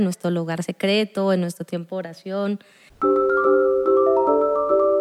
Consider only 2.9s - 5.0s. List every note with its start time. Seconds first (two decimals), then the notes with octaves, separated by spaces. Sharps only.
3.02 D4 G4 C5 E6
3.16 E6
3.30 F6
3.37 D6
3.44 D4 G4 C5 E6
3.85 E4 G4 C5 E6
3.97 D6
4.06 E5
4.17 A#5
4.27 D4 A4 D5 E6
4.41 E6
4.56 D6
4.69 E4 G4 D5 E6
4.80 D6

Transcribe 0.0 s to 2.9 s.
en nuestro lugar secreto, en nuestro tiempo de oración,